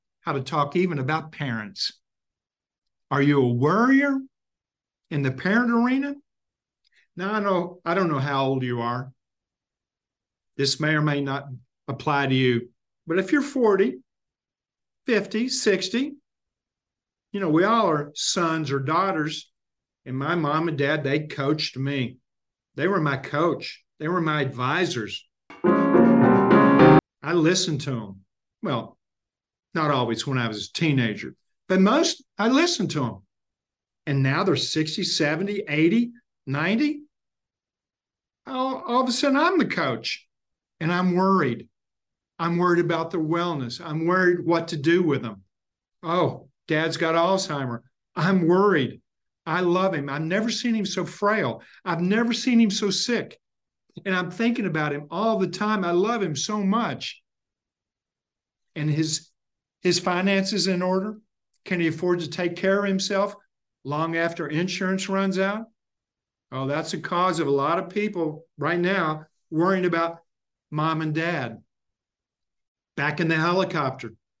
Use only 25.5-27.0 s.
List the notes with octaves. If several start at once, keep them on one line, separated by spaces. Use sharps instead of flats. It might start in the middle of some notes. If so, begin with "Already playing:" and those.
F3 G#3 C#4
D#2 C#3 F3 A#3
B2 G3 C4
C#3 F3 G#3 C#4
C3 D#3 F#3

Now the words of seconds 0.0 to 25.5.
how to talk even about parents. Are you a worrier in the parent arena? Now I know I don't know how old you are. This may or may not apply to you. But if you're 40, 50, 60, you know, we all are sons or daughters and my mom and dad, they coached me. They were my coach, they were my advisors.